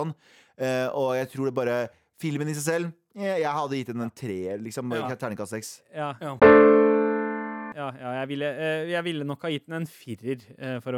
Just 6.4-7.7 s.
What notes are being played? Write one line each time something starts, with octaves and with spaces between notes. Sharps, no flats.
A3 D4 A4 C5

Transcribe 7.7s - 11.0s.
Ja. ja, jeg, ville, eh, jeg ville nok ha gitt den en firer, eh, for å